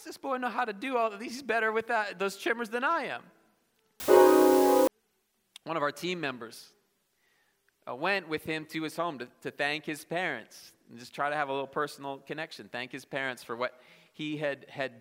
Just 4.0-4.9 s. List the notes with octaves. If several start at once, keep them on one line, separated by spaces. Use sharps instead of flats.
C#4 D#4 F#4 G#4 B4 C5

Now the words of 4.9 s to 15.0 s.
One of our team members uh, went with him to his home to, to thank his parents and just try to have a little personal connection, thank his parents for what he had, had